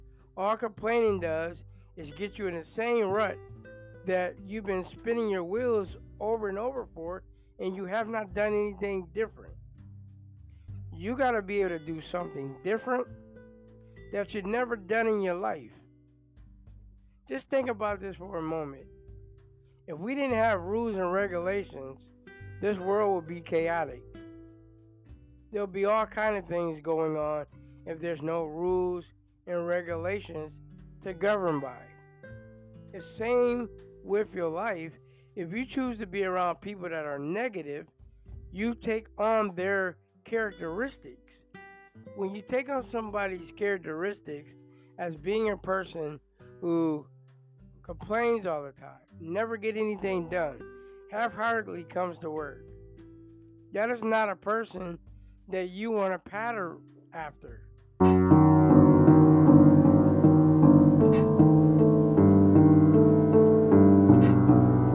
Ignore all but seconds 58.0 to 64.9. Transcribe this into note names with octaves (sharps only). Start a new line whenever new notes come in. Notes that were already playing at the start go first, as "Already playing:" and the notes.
Already playing: F#2
D#3
G1
D#3
G1
G1
D#3
G1
A3
D#3
A3
G2
D#3
A3
A3
G2
B1
B1